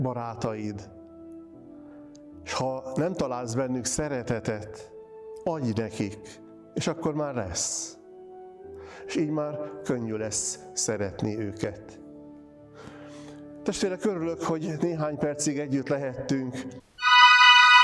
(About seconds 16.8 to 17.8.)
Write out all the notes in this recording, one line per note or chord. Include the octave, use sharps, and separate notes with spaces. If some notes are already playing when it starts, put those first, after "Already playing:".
B5 D#6 F#6